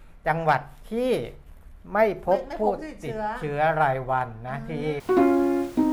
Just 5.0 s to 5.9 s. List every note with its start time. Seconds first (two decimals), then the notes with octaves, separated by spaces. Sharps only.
5.09 F#4
5.17 C#4 F4
5.77 C4 D#4